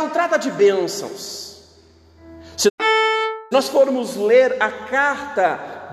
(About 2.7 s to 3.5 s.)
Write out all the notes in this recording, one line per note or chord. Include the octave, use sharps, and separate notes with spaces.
A4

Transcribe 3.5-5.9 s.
nós formos ler a carta